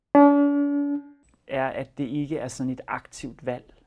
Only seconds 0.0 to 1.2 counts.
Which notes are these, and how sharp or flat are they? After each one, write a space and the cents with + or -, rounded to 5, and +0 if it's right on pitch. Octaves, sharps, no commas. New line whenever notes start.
D4 -45